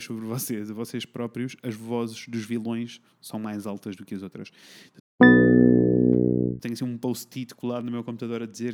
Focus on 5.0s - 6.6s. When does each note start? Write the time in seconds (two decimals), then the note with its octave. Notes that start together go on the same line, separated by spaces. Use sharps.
5.21 B1 B3 A6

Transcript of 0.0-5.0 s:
sobre vocês, a vocês próprios, as vozes dos vilões são mais altas do que as outras. Eu